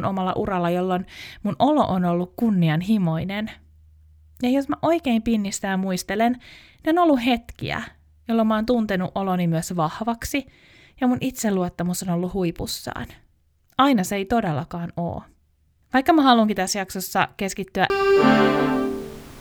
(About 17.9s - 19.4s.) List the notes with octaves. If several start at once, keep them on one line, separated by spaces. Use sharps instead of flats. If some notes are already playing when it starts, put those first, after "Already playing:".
Already playing: G4
D3 A3 C4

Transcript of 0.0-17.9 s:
omalla uralla, jolloin mun olo on ollut kunnianhimoinen. Ja jos mä oikein pinnistää muistelen, ne on ollut hetkiä, jolloin mä oon tuntenut oloni myös vahvaksi ja mun itseluottamus on ollut huipussaan. Aina se ei todellakaan oo. Vaikka mä haluankin tässä jaksossa keskittyä